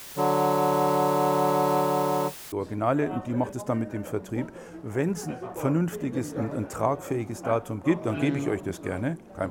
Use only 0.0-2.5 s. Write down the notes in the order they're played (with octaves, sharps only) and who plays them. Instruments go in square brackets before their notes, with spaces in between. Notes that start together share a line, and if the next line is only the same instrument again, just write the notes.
[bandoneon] D3 F#3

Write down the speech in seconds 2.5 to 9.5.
Originale und die macht es dann mit dem Vertrieb. Wenn es ein vernünftiges und ein tragfähiges Datum gibt, dann gebe ich euch das gerne. Kein